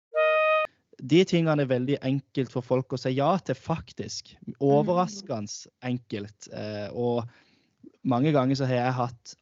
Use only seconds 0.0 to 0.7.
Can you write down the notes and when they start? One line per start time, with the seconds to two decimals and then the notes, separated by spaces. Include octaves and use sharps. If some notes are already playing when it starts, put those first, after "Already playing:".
0.12 A#4 D#5